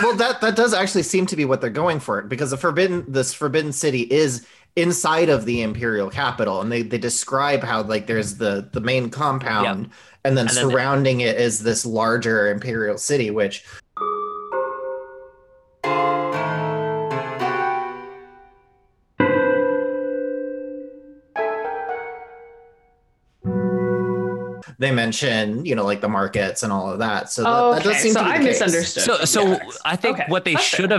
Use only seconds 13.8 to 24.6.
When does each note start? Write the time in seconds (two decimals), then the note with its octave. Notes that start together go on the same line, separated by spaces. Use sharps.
13.97 G#4 D#6
14.52 G4 C5 A#5
15.83 D3 F4 G#4 C5 F5 A#5
16.32 A2 D#3 A3
17.11 C3 G#4
17.39 B3 F#4 G4 F#5 G5
19.20 D4 B4 C5 B5
21.36 A4 E5 G#5
21.65 A#4 G5
21.89 F#5
23.44 A#2 F#3 G3 F#4 B4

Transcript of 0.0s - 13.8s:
well, that that does actually seem to be what they're going for because the forbidden this forbidden city is inside of the imperial capital and they they describe how like there's the the main compound and then And then surrounding it is this larger imperial city which